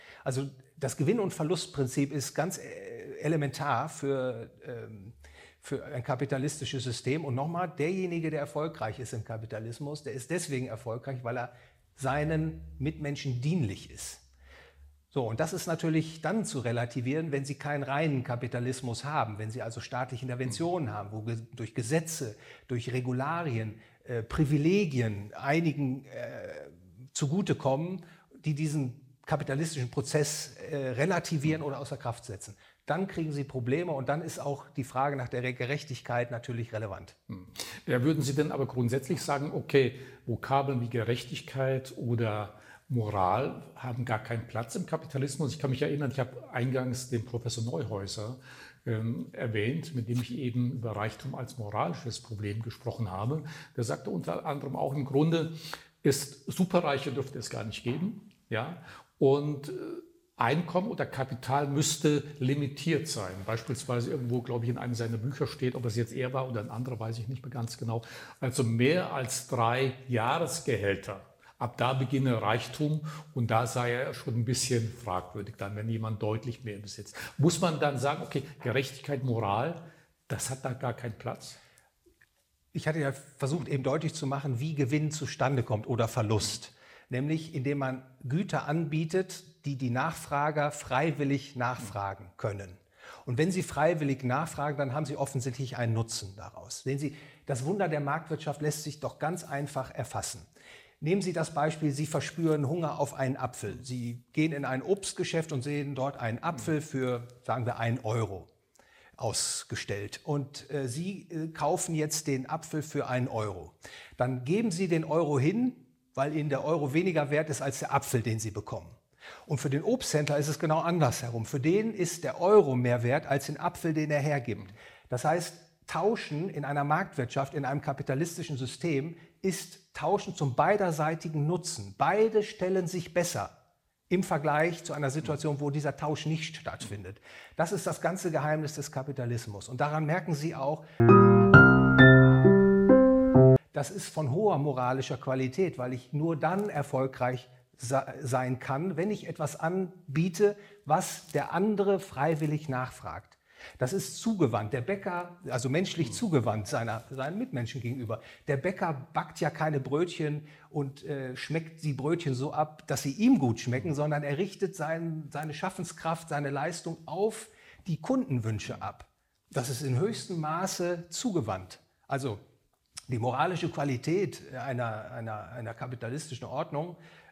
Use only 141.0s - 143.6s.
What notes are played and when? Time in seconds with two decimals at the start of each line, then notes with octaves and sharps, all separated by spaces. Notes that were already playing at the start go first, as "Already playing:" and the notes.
Already playing: A#2
141.09 G3 D#6
141.53 C2 F6
141.99 C3 A6
142.44 G3
142.89 C4
143.34 C3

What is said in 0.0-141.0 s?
Also das Gewinn- und Verlustprinzip ist ganz äh, elementar für ähm, für ein kapitalistisches System. Und nochmal, derjenige, der erfolgreich ist im Kapitalismus, der ist deswegen erfolgreich, weil er seinen Mitmenschen dienlich ist. So, und das ist natürlich dann zu relativieren, wenn Sie keinen reinen Kapitalismus haben, wenn Sie also staatliche Interventionen haben, wo durch Gesetze, durch Regularien, äh, Privilegien einigen äh, zugutekommen, die diesen kapitalistischen Prozess äh, relativieren oder außer Kraft setzen dann kriegen sie Probleme und dann ist auch die Frage nach der Gerechtigkeit natürlich relevant. Hm. Ja, würden Sie denn aber grundsätzlich sagen, okay, Vokabeln wie Gerechtigkeit oder Moral haben gar keinen Platz im Kapitalismus. Ich kann mich erinnern, ich habe eingangs den Professor Neuhäuser ähm, erwähnt, mit dem ich eben über Reichtum als moralisches Problem gesprochen habe. Der sagte unter anderem auch im Grunde, ist Superreiche dürfte es gar nicht geben. Ja, und äh, Einkommen oder Kapital müsste limitiert sein. Beispielsweise irgendwo, glaube ich, in einem seiner Bücher steht, ob es jetzt er war oder ein anderer, weiß ich nicht mehr ganz genau. Also mehr als drei Jahresgehälter. Ab da beginne Reichtum und da sei er schon ein bisschen fragwürdig dann, wenn jemand deutlich mehr besitzt. Muss man dann sagen, okay, Gerechtigkeit, Moral, das hat da gar keinen Platz? Ich hatte ja versucht, eben deutlich zu machen, wie Gewinn zustande kommt oder Verlust nämlich indem man Güter anbietet, die die Nachfrager freiwillig nachfragen können. Und wenn Sie freiwillig nachfragen, dann haben Sie offensichtlich einen Nutzen daraus. Sehen Sie, das Wunder der Marktwirtschaft lässt sich doch ganz einfach erfassen. Nehmen Sie das Beispiel, Sie verspüren Hunger auf einen Apfel. Sie gehen in ein Obstgeschäft und sehen dort einen Apfel für, sagen wir, einen Euro ausgestellt. Und äh, Sie äh, kaufen jetzt den Apfel für einen Euro. Dann geben Sie den Euro hin, weil ihnen der Euro weniger wert ist als der Apfel, den sie bekommen. Und für den Obsthändler ist es genau andersherum. Für den ist der Euro mehr wert als den Apfel, den er hergibt. Das heißt, Tauschen in einer Marktwirtschaft, in einem kapitalistischen System ist Tauschen zum beiderseitigen Nutzen. Beide stellen sich besser im Vergleich zu einer Situation, wo dieser Tausch nicht stattfindet. Das ist das ganze Geheimnis des Kapitalismus. Und daran merken Sie auch,